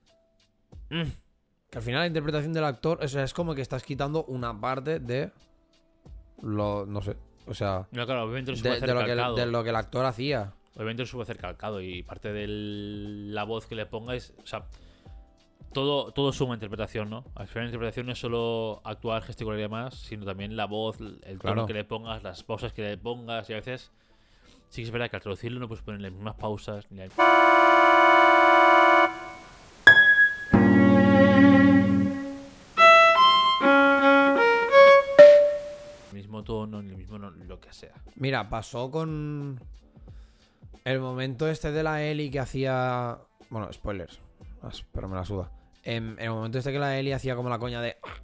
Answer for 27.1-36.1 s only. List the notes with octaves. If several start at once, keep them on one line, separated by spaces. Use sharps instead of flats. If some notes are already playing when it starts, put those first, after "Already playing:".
E4 F4 D5 F#5
G#6
G2 A#2 C#4
E5
C6
C#4
C#4
A#4
C#5
D5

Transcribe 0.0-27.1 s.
mm, que al final la interpretación del actor, o sea, es como que estás quitando una parte de lo, no sé, o sea, No, claro, obviamente puede de, de lo, que, el- calcado. de lo que el actor hacía. Obviamente se puede hacer calcado y parte de la voz que le pongáis, o sea, todo, todo suma interpretación, ¿no? Al final la interpretación no es solo actuar, gesticular y demás, sino también la voz, el tono Claro. que le pongas, las pausas que le pongas y a veces sí que es verdad que al traducirlo no puedes poner las mismas pausas, ni el